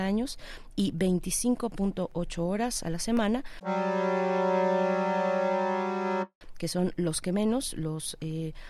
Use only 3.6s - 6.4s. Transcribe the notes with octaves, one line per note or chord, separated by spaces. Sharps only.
F#3 G3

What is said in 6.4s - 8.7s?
que son los que menos, los, eh,